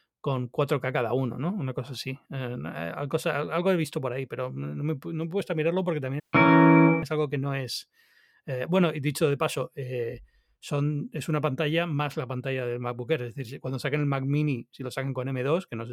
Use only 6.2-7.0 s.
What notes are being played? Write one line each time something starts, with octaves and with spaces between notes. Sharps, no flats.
E3 C#4 A#4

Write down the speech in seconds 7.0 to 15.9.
es algo que no es... Eh, bueno, y dicho de paso, son, es una pantalla más la pantalla del MacBook Air. Es decir, cuando saquen el Mac Mini, si lo sacan con M2, que no sé